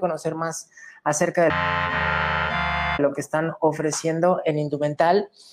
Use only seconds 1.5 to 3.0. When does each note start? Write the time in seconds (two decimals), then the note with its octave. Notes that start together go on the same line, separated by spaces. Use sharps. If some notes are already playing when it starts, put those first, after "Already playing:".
Already playing: F2 D3 F3 D#5
1.89 D#2 D3 F3 D#5
2.49 D2 D3 F3 F5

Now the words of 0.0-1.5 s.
conocer más acerca de